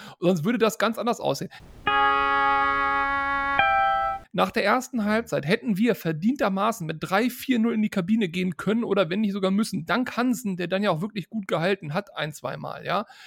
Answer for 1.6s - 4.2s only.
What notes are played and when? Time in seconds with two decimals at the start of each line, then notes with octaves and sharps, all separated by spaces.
1.87 C#4 G#4
3.59 E5 G5